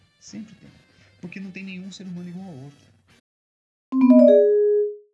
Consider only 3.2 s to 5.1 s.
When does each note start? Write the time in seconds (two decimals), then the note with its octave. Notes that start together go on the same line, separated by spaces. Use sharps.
3.92 C4
4.01 B3
4.10 D#5
4.19 D5
4.28 G#4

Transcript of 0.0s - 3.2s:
Sempre tem. Porque não tem nenhum ser humano igual ao outro.